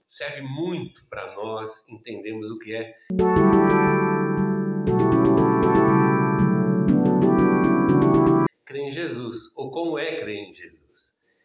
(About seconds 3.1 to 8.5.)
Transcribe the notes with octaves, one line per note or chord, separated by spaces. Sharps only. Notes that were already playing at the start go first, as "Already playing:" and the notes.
Already playing: F#3 A3
F#4 A4
D3 G3 E4 G4
E4 G4
F#4 A4
D3 G3
D3 G3
B2 F#3 A3 F#4 A4
E4 G4
C#4 E4
E4 G4
D3 A3 F#4 A4
F#4 A4
E4 G4
C#3 G3
D3 F#3 A3
D3 F#3 A3 B3 D4
F#4 A4
E4 G4
D3 G3 D4 F#4
C#4 E4
C#3 E3 A3 D4 F#4
E4 G4
E4 G4
E4 G4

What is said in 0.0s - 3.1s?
serve muito para nós entendermos o que é